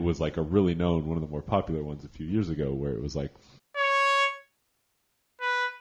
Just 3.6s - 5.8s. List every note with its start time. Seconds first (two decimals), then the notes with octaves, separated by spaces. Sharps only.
3.76 C#5
5.41 B4